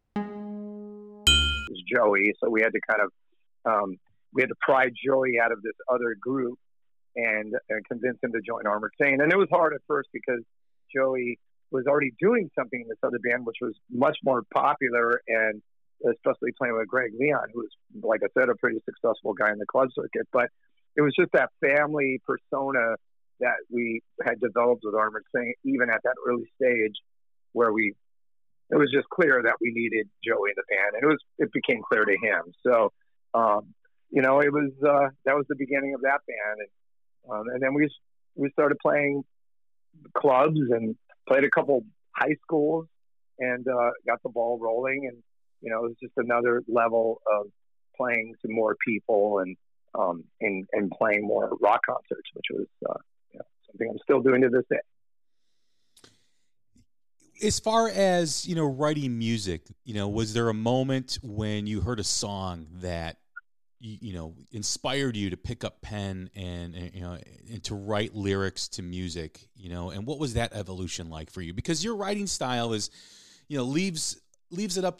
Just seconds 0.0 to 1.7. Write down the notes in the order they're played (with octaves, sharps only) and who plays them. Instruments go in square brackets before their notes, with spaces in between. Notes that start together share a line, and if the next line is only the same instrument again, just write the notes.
[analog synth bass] G#3
[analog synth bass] D2 [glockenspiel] F6 D#7 F#7 [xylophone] G7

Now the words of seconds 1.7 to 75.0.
was Joey. So we had to kind of um, we had to pry Joey out of this other group and, and convince him to join Armored Saint. And it was hard at first because Joey was already doing something in this other band, which was much more popular and especially playing with Greg Leon, who was, like I said, a pretty successful guy in the club circuit. But it was just that family persona that we had developed with Armored Saint, even at that early stage where we, it was just clear that we needed Joey in the band, and it was, it became clear to him. So, um, you know, it was, uh, that was the beginning of that band. And, um, and then we, we started playing clubs and played a couple high schools and uh, got the ball rolling. And you know, it was just another level of playing to more people and um, and and playing more rock concerts, which was uh, you know, something I'm still doing to this day. As far as you know, writing music, you know, was there a moment when you heard a song that you, you, know inspired you to pick up pen and, and, you know and to write lyrics to music you know? And what was that evolution like for you? Because your writing style is you know leaves leaves it up